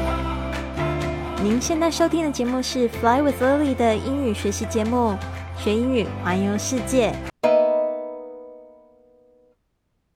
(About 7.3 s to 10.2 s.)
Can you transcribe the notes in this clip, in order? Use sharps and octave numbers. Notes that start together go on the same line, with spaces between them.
A#3 B3 D#4 B4 D#5 E5